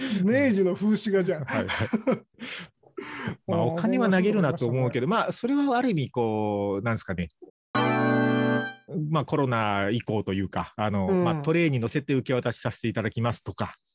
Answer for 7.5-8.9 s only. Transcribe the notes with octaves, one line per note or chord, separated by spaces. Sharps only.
B2 A3 D4 G5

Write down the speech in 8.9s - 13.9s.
まあ、コロナ以降というか、あの、うんまあ、トレーに乗せて受け渡しさせていただきますとか、